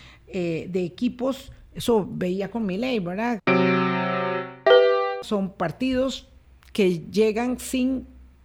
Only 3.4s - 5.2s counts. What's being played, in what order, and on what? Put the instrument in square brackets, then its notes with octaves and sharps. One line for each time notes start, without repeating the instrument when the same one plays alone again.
[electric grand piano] C3 F#3 D7
[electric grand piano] G4 [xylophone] B4 E5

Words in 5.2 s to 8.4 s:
Son partidos que llegan sin,